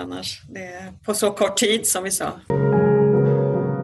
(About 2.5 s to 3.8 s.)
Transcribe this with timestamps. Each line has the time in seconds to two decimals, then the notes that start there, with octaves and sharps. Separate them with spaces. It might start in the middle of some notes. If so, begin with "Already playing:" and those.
Already playing: F#2 C#3 G#3 A#4 A#5
2.72 F#2 C#3 G#3 G#4 G#5
3.13 C#3 F#3 B3 A#4
3.53 C#3 F#3 B3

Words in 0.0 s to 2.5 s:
annars. Det, på så kort tid som vi sa.